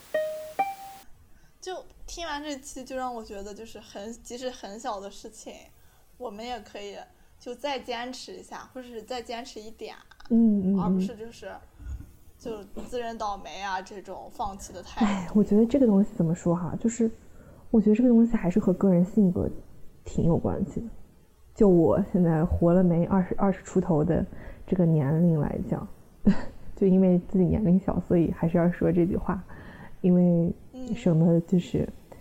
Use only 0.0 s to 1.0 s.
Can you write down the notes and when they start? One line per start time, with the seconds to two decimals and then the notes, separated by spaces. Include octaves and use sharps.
0.14 D#5
0.59 G5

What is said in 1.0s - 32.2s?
就听完这期，就让我觉得就是很，即使很小的事情，我们也可以就再坚持一下，或者是再坚持一点，嗯嗯，而不是就是就自认倒霉啊这种放弃的态度。哎，我觉得这个东西怎么说哈，就是。我觉得这个东西还是和个人性格挺有关系的。就我现在活了没二十二十出头的这个年龄来讲，就因为自己年龄小，所以还是要说这句话。因为什么？就是